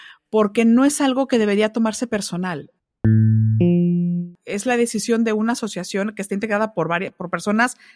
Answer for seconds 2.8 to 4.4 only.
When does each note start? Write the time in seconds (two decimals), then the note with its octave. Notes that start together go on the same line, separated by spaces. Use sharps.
3.05 A2
3.61 F3